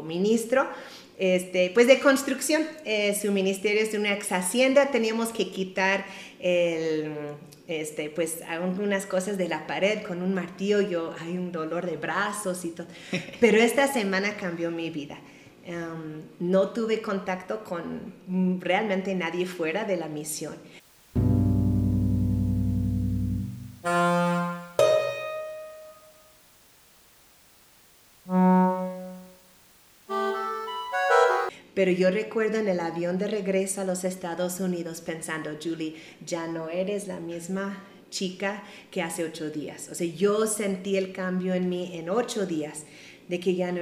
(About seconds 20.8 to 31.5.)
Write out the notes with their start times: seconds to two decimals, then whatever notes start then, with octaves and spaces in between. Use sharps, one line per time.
21.16 B1 G2 B2
23.85 F3
24.79 D#5
28.28 F#3
30.09 A3 G4
30.33 A4
30.67 B5
30.93 C#5 F#5
31.10 A#4 B4 E5 G5
31.29 F#4 G#4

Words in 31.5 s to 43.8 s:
Pero yo recuerdo en el avión de regreso a los Estados Unidos pensando, Julie, ya no eres la misma chica que hace ocho días. O sea, yo sentí el cambio en mí en ocho días de que ya no